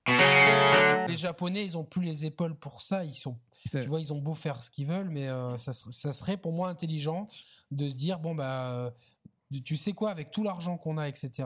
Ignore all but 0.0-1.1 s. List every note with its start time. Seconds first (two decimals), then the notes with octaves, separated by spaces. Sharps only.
0.08 B2
0.18 C#3 F#3
0.45 A3
0.72 D3 F#3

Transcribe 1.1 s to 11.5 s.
les Japonais, ils ont plus les épaules pour ça. Ils sont, Putain. tu vois, ils ont beau faire ce qu'ils veulent, mais euh, ça, ser- ça serait pour moi intelligent de se dire bon bah, euh, tu sais quoi, avec tout l'argent qu'on a, etc.,